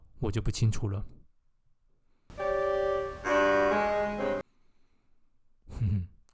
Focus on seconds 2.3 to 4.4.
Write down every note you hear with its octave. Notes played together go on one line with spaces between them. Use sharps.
G4 C#5 D5
G2 D4 F#4
G#3
G2 C#3 C4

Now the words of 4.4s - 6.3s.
哼哼。